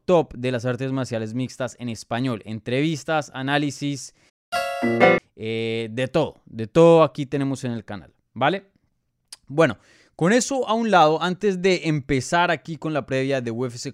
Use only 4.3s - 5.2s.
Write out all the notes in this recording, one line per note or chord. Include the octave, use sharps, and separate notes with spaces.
C#5 E5 F5
A#2 B6
F3 G3 B3 C5 F#5 A6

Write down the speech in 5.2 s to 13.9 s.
eh, de todo, de todo aquí tenemos en el canal, ¿vale? Bueno, con eso a un lado, antes de empezar aquí con la previa de UFC